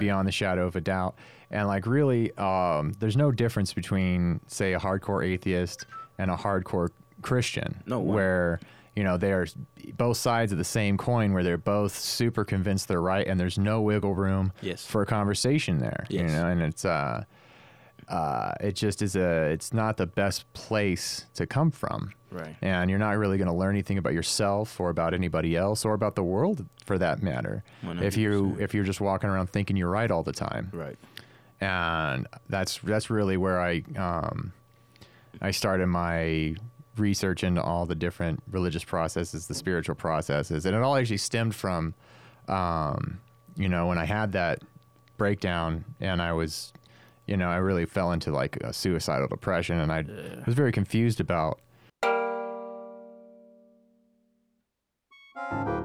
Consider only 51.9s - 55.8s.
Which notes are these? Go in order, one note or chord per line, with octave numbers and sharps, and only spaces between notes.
G3 A#3
C#6
C4 C#4 F5
G#1 C#3 A5
D1 A#3 G#4 B4 G5 A#5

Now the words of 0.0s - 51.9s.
beyond the shadow of a doubt. And like, really, um, there's no difference between, say, a hardcore atheist and a hardcore Christian. No one. where you know they are both sides of the same coin, where they're both super convinced they're right, and there's no wiggle room Yes. for a conversation there. yes. You know, and it's uh, uh, it just is a, it's not the best place to come from. Right. And you're not really going to learn anything about yourself or about anybody else or about the world for that matter. If you 100%. if you're just walking around thinking you're right all the time right and that's that's really where I um, I started my research into all the different religious processes, the spiritual processes, and it all actually stemmed from, um, you know, when I had that breakdown and I was, you know, I really fell into like a suicidal depression, and I was very confused about